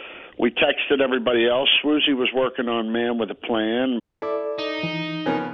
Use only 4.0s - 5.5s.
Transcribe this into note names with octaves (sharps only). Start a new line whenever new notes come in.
E4 A4 D5 D6
D#4
E3
C#3 F3 B3 A#4 C#5 G#5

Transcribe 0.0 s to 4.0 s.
we texted everybody else. Swoosie was working on Man with a Plan.